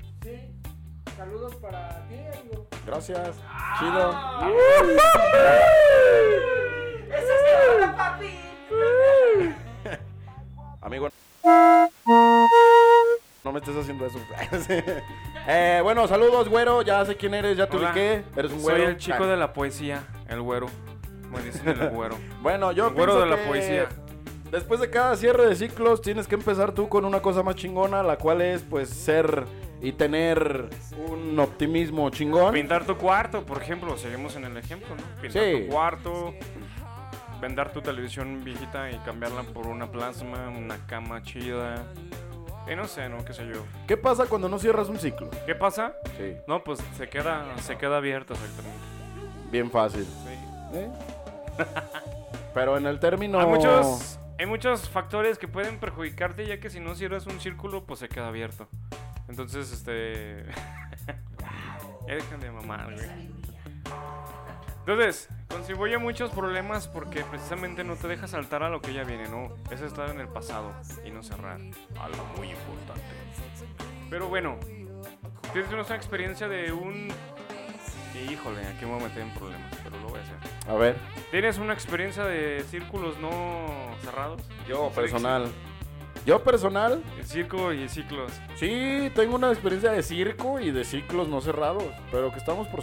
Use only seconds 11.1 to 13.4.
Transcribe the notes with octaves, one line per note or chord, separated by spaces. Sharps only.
E4 F5
A#3 A#5
A#4